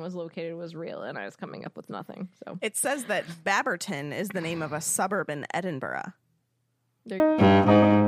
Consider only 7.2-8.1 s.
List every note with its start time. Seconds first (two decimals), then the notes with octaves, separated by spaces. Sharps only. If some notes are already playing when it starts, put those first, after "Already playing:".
Already playing: D#4
7.38 G2
7.67 G#2 D#4
7.82 D#4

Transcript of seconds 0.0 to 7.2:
was located was real, and I was coming up with nothing. So It says that Babberton is the name of a suburb in Edinburgh, there